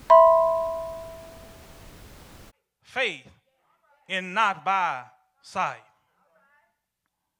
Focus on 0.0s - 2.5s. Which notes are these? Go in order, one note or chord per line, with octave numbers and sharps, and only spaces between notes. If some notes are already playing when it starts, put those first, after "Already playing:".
E5 B5 C6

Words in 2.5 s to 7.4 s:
faith and not by sight.